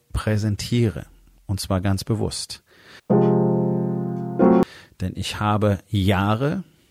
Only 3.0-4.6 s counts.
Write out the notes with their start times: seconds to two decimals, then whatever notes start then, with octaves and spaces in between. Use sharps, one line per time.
3.10 C3 F3 G#3 C4
4.39 F#3 A3 C4 F4